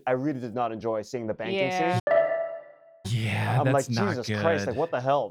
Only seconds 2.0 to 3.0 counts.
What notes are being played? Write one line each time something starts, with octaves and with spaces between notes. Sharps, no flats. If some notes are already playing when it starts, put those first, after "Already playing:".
D5 E5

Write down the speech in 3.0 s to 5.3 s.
scene. Yeah, I'm that's like, not Jesus good. Christ! Like, what the hell?